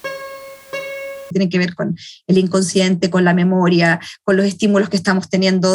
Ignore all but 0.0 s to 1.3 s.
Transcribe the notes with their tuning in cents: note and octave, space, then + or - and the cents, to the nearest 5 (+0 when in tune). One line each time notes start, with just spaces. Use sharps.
C#5 -30
C#5 -15